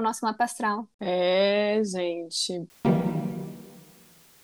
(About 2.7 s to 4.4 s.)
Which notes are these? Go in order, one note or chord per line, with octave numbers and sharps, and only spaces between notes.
D#3 E3 F#3 G3 A#3